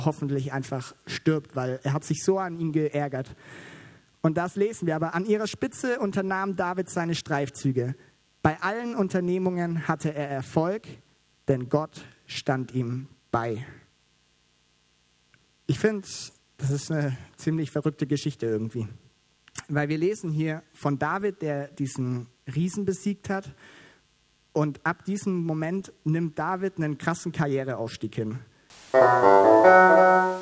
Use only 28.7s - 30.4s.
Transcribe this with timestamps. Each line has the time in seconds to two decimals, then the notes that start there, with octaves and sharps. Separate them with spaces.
28.94 C3
29.01 B2
29.22 G2
29.43 A2
29.64 F#3
29.89 E3
29.96 F#3